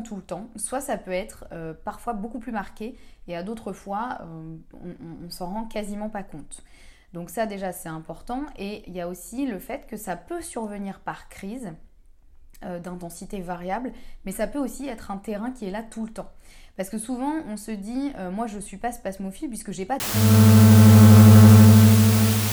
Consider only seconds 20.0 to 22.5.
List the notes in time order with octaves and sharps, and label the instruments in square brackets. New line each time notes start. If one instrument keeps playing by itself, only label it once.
[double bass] G#2 A3